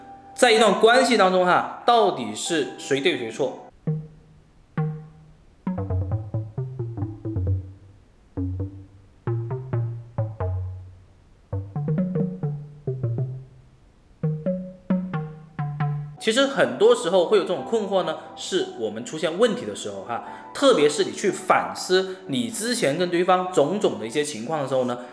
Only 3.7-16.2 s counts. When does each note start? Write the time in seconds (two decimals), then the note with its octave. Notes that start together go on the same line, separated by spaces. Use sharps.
3.87 D#3
4.78 D#3
5.67 F#3
5.78 G2
5.90 F#2
6.01 G2
6.11 A2
6.34 A2
6.58 C3
6.79 A#2
6.97 G2
7.02 A2
7.25 A2
7.36 F#2
7.47 G2
8.37 F#2
8.60 G2
9.27 A#2
9.51 C3
9.73 A#2
10.18 A2
10.40 F#2
11.53 G2
11.76 D3
11.88 D#3
11.98 F#3
12.15 D#3
12.20 F#3
12.43 D3
12.87 C3
13.03 A#2
13.18 C3
14.23 D#3
14.46 F#3
14.90 F#3
15.14 D#3
15.59 D3
15.80 D3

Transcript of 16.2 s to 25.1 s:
其实很多时候会有这种困惑呢，是我们出现问题的时候哈，特别是你去反思你之前跟对方种种的一些情况的时候呢。